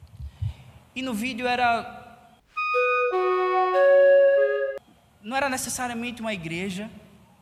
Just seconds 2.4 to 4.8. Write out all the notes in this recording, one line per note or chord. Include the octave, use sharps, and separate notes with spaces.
D#6
B4
F#4 F#5
C#5
G#4